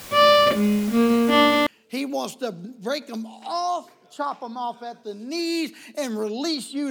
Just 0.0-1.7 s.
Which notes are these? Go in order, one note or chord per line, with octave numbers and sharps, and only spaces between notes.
D5
G#3
A#3
D4